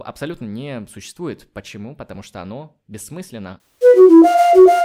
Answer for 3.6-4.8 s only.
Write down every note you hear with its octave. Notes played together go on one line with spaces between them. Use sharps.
B4
F#4
E4
F5
F5
F#4
F5